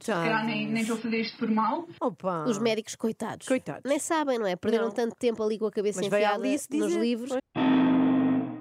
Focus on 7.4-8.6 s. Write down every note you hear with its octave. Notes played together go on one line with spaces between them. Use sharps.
B2 C4 D#4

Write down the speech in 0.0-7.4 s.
se calhar nem, nem estou a fazer isto por mal. Opa! Os médicos, coitados. Coitados. Nem sabem, não é? Perderam Não. tanto tempo ali com a cabeça Mas enfiada Alice nos dizer, livros pois.